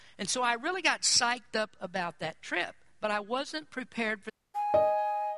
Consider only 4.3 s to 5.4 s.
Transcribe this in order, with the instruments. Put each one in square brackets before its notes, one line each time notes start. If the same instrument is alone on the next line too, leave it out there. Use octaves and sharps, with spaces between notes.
[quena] G#5
[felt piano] D#5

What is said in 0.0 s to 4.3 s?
And so I really got psyched up about that trip, but I wasn't prepared for